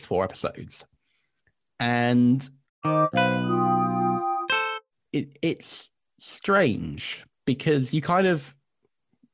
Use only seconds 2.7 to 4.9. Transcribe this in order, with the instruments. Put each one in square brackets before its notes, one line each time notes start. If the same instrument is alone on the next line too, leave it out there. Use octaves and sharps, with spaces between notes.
[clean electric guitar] D#3 [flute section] C5 D#5 D6
[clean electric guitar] B1 B4 [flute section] C5 F5
[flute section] F4 G5 D#6
[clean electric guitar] A4 C5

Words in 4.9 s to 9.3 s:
it it's strange because you kind of